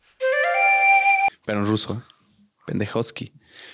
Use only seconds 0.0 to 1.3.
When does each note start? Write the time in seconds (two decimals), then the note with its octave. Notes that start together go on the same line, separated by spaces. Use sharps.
0.21 C5
0.33 D5
0.44 F5
0.54 G5